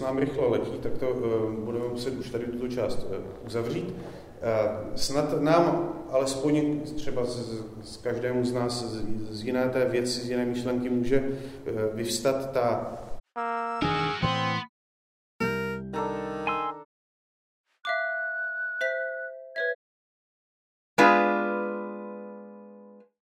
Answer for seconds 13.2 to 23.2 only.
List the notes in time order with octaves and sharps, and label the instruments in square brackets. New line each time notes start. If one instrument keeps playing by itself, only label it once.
[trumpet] A#3 [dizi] E6
[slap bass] E1 D#3 D4 [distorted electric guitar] F#4 A#4 [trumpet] G#4
[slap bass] A2 E3 [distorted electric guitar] B3 [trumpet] C4 [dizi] C6
[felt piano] C2 G6 [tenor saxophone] A#4
[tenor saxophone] D#3 [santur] D4 A4 A#5
[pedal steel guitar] G#5 C6 E6
[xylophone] E5 F5 D6 [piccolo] F#6
[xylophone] C5 E5 B6
[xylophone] B4 C#5 E5 [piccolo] G#6
[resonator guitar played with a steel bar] G#3 B3 D4 F4 B4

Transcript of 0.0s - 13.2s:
nám rychle letí, tak to uh, budeme muset už tady tuto část uh, uzavřít. Uh, snad nám alespoň třeba z, z každému z nás z, z jiné té věci, z jiné myšlenky může uh, vyvstat ta